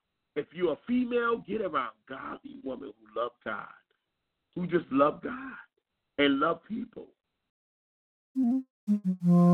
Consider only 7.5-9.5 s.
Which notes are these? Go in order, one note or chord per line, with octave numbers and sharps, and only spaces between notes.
C4
A#3
C4
G#3
F#3
F3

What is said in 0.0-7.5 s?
if you're a female, get around godly women who love God, who just love God and love people.